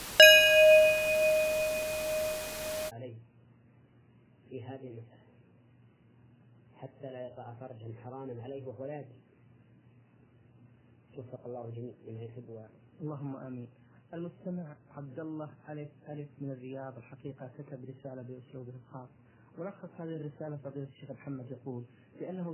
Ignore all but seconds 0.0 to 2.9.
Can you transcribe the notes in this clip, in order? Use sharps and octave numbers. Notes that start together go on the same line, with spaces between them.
D#5 D#7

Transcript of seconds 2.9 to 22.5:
عليه في هذه المسألة. حتى لا يقع فرجا حراما عليه وهو لا وفق الله الجميع لما يحب اللهم آمين. المستمع عبد الله ألف ألف من الرياض الحقيقة كتب رسالة بأسلوبه الخاص. ولخص هذه الرسالة فضيلة الشيخ محمد يقول بأنه